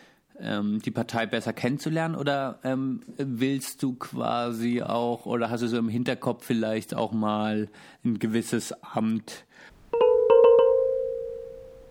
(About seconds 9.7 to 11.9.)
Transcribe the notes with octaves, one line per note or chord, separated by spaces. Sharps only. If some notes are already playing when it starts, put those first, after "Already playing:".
A#4
A4 B4
A#4 C5
A#4 C5
A#4 C5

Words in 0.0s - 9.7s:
ähm, die Partei besser kennenzulernen oder ähm, willst du quasi auch oder hast du so im Hinterkopf vielleicht auch mal ein gewisses Amt